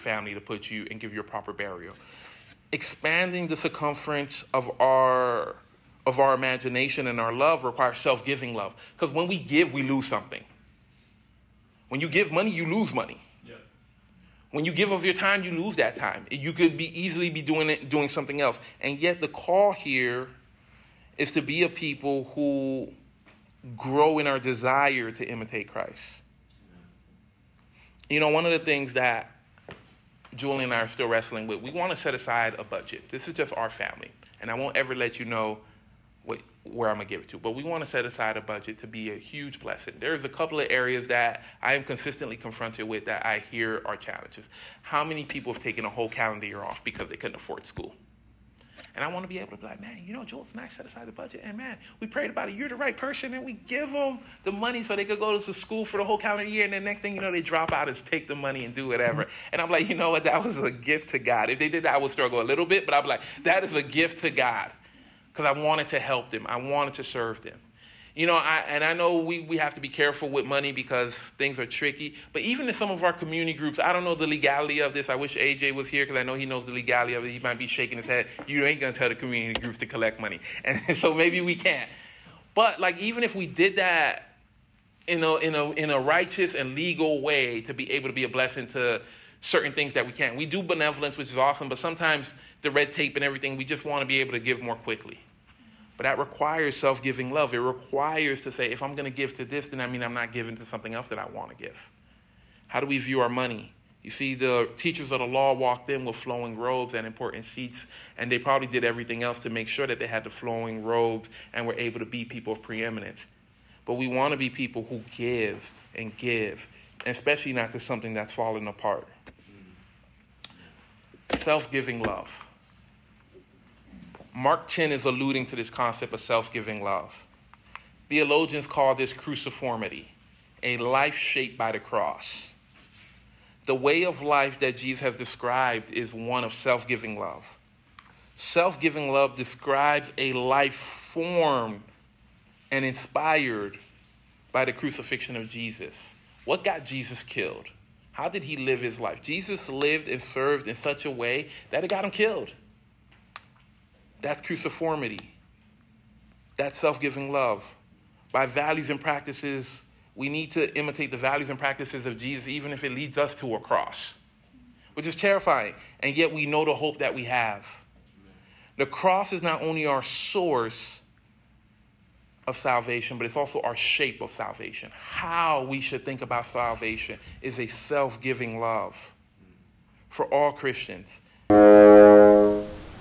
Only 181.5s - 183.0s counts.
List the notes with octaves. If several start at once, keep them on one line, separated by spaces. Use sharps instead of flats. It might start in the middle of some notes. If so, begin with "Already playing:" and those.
Already playing: G#2